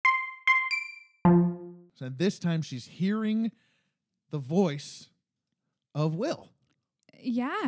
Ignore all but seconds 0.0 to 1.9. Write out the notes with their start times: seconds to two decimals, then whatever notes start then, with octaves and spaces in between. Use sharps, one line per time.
0.05 C6
0.47 C6
0.71 D7
1.25 F3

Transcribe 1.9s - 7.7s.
And this time she's hearing the voice of Will. Yeah.